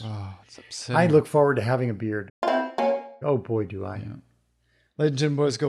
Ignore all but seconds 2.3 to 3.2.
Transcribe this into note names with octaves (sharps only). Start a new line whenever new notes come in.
F4
C4 E4
A#3 C#4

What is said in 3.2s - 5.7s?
Oh boy, do I. Ladies and gentlemen, boys, go.